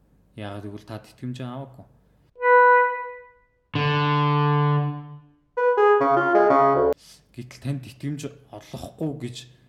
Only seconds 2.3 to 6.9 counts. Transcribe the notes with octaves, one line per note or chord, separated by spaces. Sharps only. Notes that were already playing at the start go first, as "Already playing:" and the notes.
B4
D3
B4
G#4
C#3
F4
G#3
C#3
D2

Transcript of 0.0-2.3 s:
Яагаад гэвэл та тэтгэмж аваагүй.